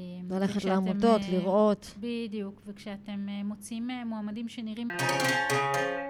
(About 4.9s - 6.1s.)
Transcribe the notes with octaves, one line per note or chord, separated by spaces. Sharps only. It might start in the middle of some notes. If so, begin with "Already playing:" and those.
Already playing: F3
C#3 D#4
C#4
C4
F3 C#4
C#3
F3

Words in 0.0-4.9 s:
ללכת לעמותות, אה, לראות. בדיוק, וכשאתם אה, מוצאים אה, מועמדים שנראים